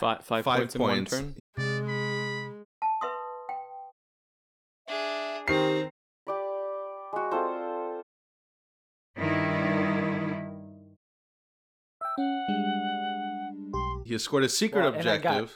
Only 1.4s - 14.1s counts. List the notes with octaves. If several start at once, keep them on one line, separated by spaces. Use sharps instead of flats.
C3 G#3 D5
B5
A5
B4 E5 C6 D#6
G5
D4 G#4 E5
D#3 C4 G4 C5 A#5 C7
G4 D5 B5
G#3 F#4
C4 F4 A4 C5
G2 D#3 E4
E5 G5 E6
C#4 F#5
G3 G#3 D4
B1 G4 C6